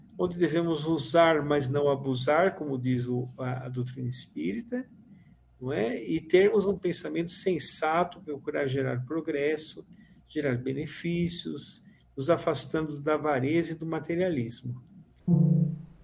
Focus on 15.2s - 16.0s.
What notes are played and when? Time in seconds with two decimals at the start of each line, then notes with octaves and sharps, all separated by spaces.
15.28 F3
15.30 E3
15.33 D3